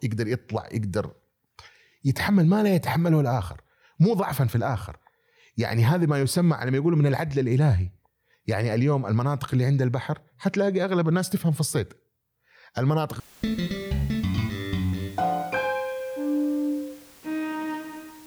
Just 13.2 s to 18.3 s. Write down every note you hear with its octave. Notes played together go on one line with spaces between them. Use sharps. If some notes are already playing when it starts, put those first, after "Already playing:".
A3
F3
G3
C#2
A3
F#2
A2
G2
F#2
G2
D3 F3 F#5
C5 G#5 G6 D7
D4
D#4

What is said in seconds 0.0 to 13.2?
يقدر يطلع يقدر يتحمل ما لا يتحمله الآخر. مو ضعفا في الآخر. يعني هذا ما يسمى على ما يقولوا من العدل الإلهي. يعني اليوم المناطق اللي عند البحر حتلاقي أغلب الناس تفهم في الصيد. المناطق